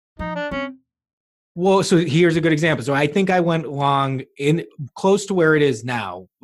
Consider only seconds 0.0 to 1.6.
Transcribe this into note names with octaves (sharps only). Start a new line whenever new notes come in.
F3 D#4
D4
C4 C#4